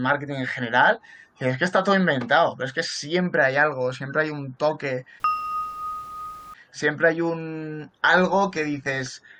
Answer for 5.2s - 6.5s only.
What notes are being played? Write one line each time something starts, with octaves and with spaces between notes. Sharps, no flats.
D#6